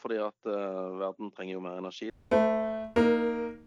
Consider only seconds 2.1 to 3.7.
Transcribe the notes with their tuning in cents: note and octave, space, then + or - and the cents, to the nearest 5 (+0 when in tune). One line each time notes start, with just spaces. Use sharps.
A3 +0 C5 -45
A#3 +0 D#4 +0 A#4 +25